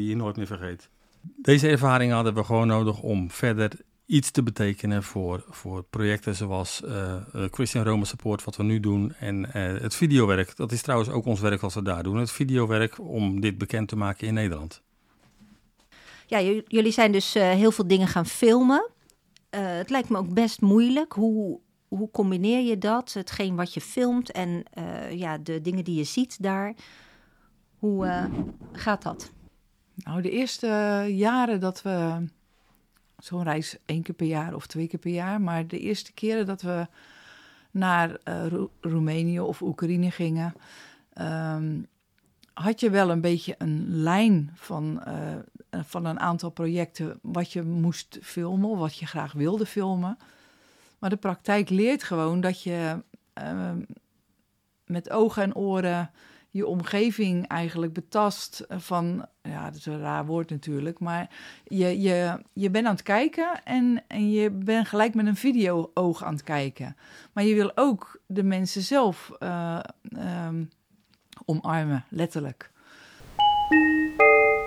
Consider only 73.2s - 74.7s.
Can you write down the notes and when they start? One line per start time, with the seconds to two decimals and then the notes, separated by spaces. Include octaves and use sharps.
73.39 G#5 F#7
73.71 D#4 A#6 E7
74.19 A4 D5 G5 D#6 C7 D#7